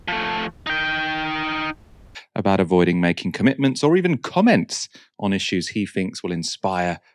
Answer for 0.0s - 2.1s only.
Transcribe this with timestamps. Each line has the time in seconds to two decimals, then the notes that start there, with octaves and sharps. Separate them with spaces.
0.08 F3 A3
0.67 D#4 G5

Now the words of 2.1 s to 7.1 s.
about avoiding making commitments or even comments on issues he thinks will inspire